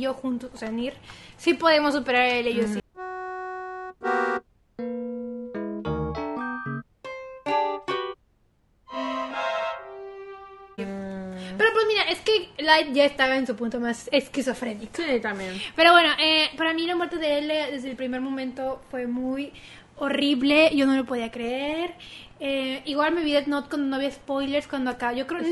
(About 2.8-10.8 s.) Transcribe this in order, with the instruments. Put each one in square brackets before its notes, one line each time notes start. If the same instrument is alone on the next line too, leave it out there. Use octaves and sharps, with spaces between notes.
[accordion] F#4
A#3 B3 F#4 G4 A#4
[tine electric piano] A#3 [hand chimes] B4
[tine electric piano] G#3 E4
[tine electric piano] D2 D#3 A#4 [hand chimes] D5 G#5 C#6
[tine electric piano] D4 A4 E5 [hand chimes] G5 A#5
[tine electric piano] B3 [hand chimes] D6 D#6 G6
[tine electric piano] C#3 [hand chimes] A#3
[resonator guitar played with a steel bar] C5
D4 G4 G#4
F#4 G4 B4
[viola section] C4 C#5 D#5 E5 B5 C6
C5 C#5 E5 F5 G#5 A#5
G4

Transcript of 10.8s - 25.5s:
Mm. Pero pues mira, es que Light ya estaba en su punto más esquizofrénico. Sí, también. Pero bueno, eh, para mí la muerte de L desde el primer momento fue muy horrible, yo no lo podía creer. Eh, igual me vi Death Note cuando no había spoilers, cuando acá, yo creo, Sí.